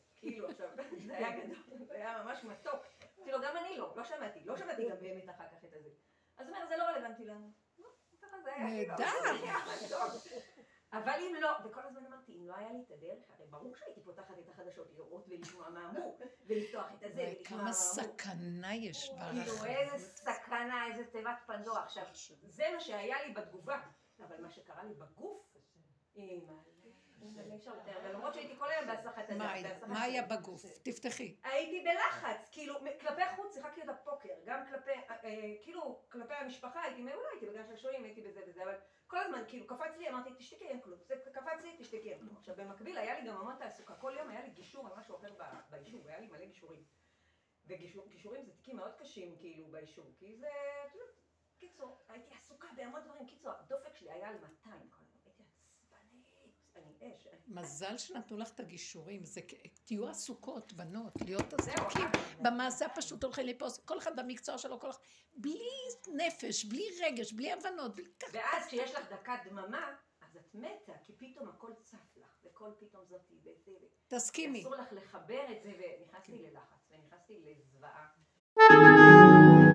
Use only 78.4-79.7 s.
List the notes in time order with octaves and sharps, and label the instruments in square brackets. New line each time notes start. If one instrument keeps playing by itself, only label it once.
[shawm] A4
[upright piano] D#3 [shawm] G#4
[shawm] G#4
[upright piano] D#3
[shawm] G#4
[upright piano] F#3
D#3
B3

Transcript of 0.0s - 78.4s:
כאילו עכשיו, זה היה גדול, זה היה ממש מתוק. אמרתי לו, גם אני לא, לא שמעתי, לא שמעתי גם באמת אחר כך את הזה. אז הוא אומר, זה לא רלוונטי לנו. כאילו, נהדר. אבל אם לא, וכל הזמן אמרתי, אם לא היה לי את הדרך, הרי ברור שהייתי פותחת את החדשות לראות ולשמוע מה אמרו, ולפתוח את הזה, ולשמוע כמה מה אמרו. סכנה יש כאילו, ברחבות. איזה סכנה, איזה תיבת פנדורה. עכשיו, זה מה שהיה לי בתגובה, אבל מה שקרה לי בגוף, אימא, לתאר, ולמרות שהייתי כל היום בהסחת הדעת, מה היה? בגוף? תפתחי. הייתי בלחץ, כאילו, כלפי חוץ שיחקתי אותה פוקר, גם כלפי, אה, אה, כאילו, כלפי המשפחה הייתי מעולה, הייתי בגלל שעשועים, הייתי בזה וזה, אבל כל הזמן, כאילו, קפץ לי, אמרתי, תשתקי, אין כלום, זה קפץ לי, תשתקי, אין כלום. עכשיו, במקביל היה לי גם המון תעסוקה, כל יום היה לי גישור על משהו אחר ב- באישור, היה לי מלא גישורים. וגישורים זה תיקים מאוד קשים, כאילו, באישור, כי זה, את קיצור, הייתי עסוקה בהמון דברים, קיצור, הדופק שלי היה על 200 כל אני אש. מזל שנתנו לך את הגישורים, זה תהיו עסוקות, בנות, להיות עסוקים. במעשה הפשוט הולכים לפה, כל אחד במקצוע שלו, כל אחד, בלי נפש, בלי רגש, בלי הבנות, בלי ככה. ואז כשיש לך דקת דממה, אז את מתה, כי פתאום הכל צף לך, וכל פתאום זאתי, וזה. תסכימי. אסור לך לחבר את זה, ונכנסתי ללחץ, ונכנסתי לזוועה.